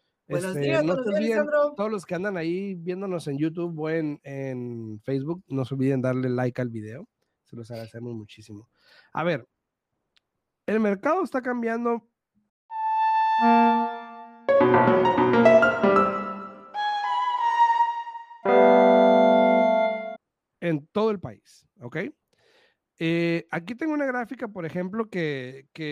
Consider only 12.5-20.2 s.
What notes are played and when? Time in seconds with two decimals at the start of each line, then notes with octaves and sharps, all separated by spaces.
12.72 A5
13.41 A#3
14.49 C#5
14.60 B2
14.74 A#1
14.87 F#3
15.05 A#5
15.18 B2
15.33 A#3
15.45 E5
15.62 F6
15.83 G3
15.96 E6
16.75 G#5
17.07 B5
17.41 A#5
18.45 G3 A3 B3 F5